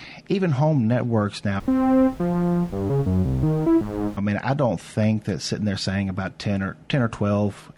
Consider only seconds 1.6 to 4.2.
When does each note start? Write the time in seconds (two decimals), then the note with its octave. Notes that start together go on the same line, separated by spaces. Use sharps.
1.68 C4
2.20 F3
2.35 F3
2.72 G2
2.90 C#3
3.06 F#2
3.25 C2
3.43 D#3
3.66 E4
3.81 G#2